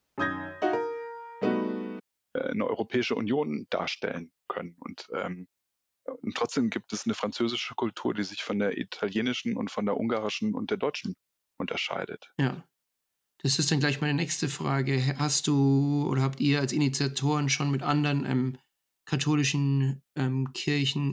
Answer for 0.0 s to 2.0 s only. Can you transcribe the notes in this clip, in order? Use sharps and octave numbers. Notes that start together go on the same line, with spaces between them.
F#2 D#3 D#6 G6 G#6 A#6
D#4 F4 F#4 F#5
A#4
G3 A3 B3 D#4 F#4